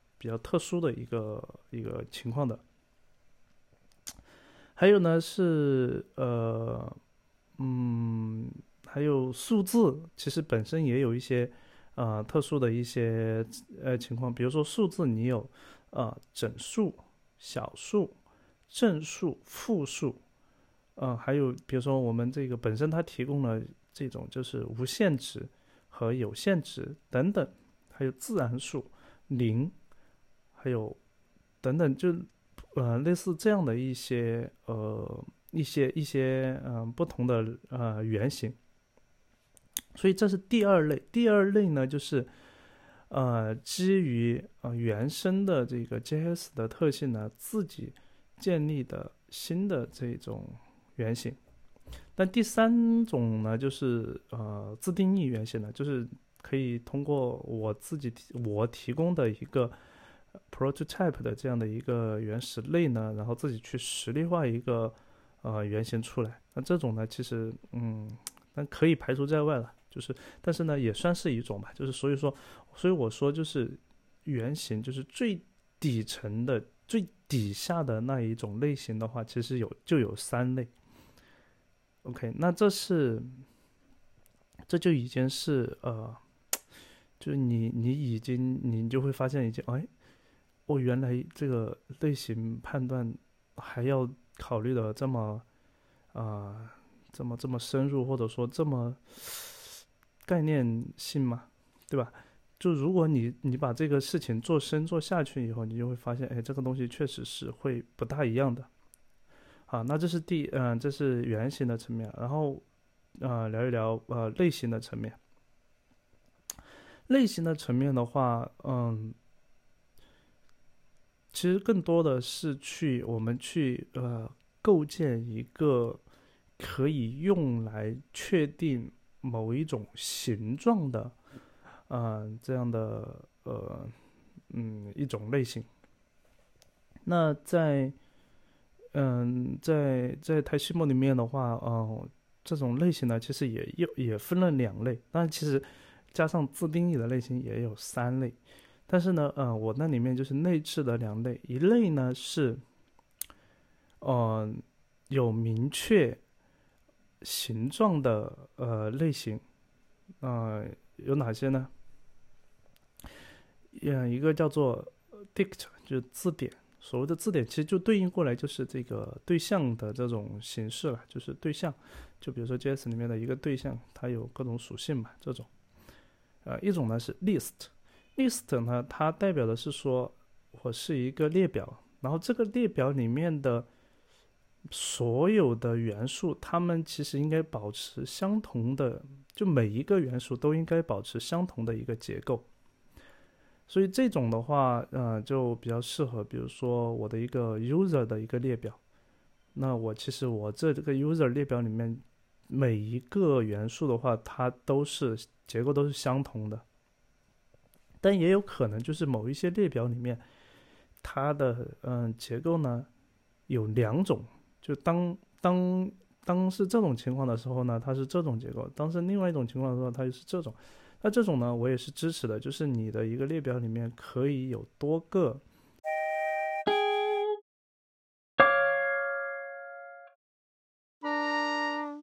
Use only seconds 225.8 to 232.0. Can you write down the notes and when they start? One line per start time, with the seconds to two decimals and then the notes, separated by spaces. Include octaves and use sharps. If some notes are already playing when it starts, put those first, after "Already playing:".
225.84 D#5 G5
226.67 G#4 G5
228.40 C#5 F5 D6
231.04 D4 A#4 A#5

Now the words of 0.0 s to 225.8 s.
比较特殊的一个一个情况的。还有呢是呃嗯，还有数字其实本身也有一些呃特殊的一些呃情况，比如说数字你有呃整数。小数、正数、负数，呃，还有比如说我们这个本身它提供了这种就是无限值和有限值等等，还有自然数零，还有等等，就呃类似这样的一些呃一些一些嗯不同的呃原型，所以这是第二类。第二类呢就是。呃，基于呃原生的这个 JS 的特性呢，自己 建立的新的这种原型。但第三种呢，就是呃自定义原型呢，就是可以通过我自己我提供的一个 prototype 的这样的一个原始类呢，然后自己去实例化一个 呃原型出来。那这种呢，其实嗯，但可以排除在外了。就是，但是呢，也算是一种吧。就是，所以说，所以我说，就是原型，就是最底层的、最底下的那一种类型的话，其实有就有三类。OK，那这是，这就已经是呃，就是你你已经你就会发现已经哎，我原来这个类型判断还要考虑的这么啊，这么这么深入，或者说这么。概念性嘛，对吧？就如果你你把这个事情做深做下去以后，你就会发现，哎，这个东西确实是会不大一样的。好，那这是第嗯，这是原型的层面，然后呃聊一聊呃类型的层面。类型的层面的话，嗯，其实更多的是去我们去呃构建一个可以用来确定。某一种形状的，呃，这样的呃，嗯，一种类型。那在，嗯，在在台西莫里面的话，哦，这种类型呢，其实也又也分了两类。但其实加上自定义的类型也有三类。但是呢，呃，我那里面就是内置的两类，一类呢是，嗯，有明确。形状的呃类型，啊有哪些呢？嗯，一个叫做 dict，就是字典。所谓的字典，其实就对应过来就是这个对象的这种形式了，就是对象。就比如说 JS 里面的一个对象，它有各种属性嘛，这种。呃，一种呢是 list List 呢它代表的是说 我是一个列表，然后这个列表里面的所有的元素，它们其实应该保持相同的，就每一个元素都应该保持相同的一个结构。所以这种的话，呃，就比较适合，比如说我的一个 user 的一个列表。那我其实我这这个 user 列表里面 每一个元素的话，它都是结构都是相同的。但也有可能就是某一些列表里面，它的嗯结构呢有两种，就当当当是这种情况的时候呢，它是这种结构；当是另外一种情况的时候，它就是这种。那这种呢，我也是支持的，就是你的一个列表里面可以有多个